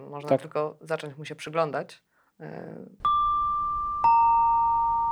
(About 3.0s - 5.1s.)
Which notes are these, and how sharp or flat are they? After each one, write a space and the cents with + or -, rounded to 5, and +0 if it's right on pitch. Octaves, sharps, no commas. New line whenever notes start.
D6 +10
A#5 -15